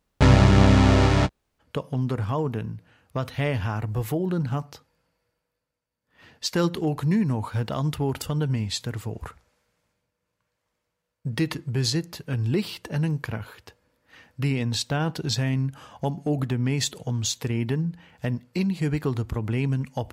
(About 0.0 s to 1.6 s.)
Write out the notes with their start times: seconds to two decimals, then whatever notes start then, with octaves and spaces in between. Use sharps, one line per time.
0.21 B1 G2 C3